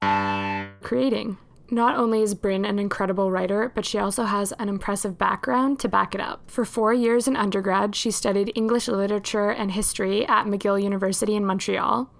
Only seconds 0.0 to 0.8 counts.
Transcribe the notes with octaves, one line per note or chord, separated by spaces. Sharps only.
G2 A5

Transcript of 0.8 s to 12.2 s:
creating. Not only is Bryn an incredible writer, but she also has an impressive background to back it up. For four years in undergrad, she studied English literature and history at McGill University in Montreal.